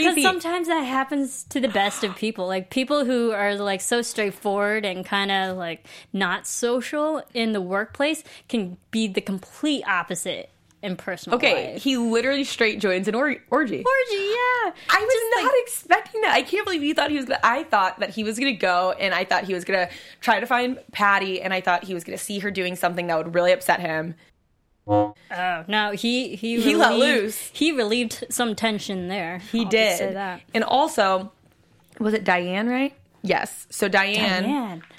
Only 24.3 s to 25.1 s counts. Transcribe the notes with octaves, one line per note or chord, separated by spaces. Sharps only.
G#2